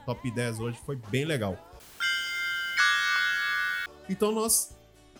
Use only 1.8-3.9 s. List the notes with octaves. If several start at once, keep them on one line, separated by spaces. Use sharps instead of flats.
F6 G6 C7 F#7
D6 F6 F#6 G#6 A#6 C#7
D6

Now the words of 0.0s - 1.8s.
Top 10 hoje foi bem legal.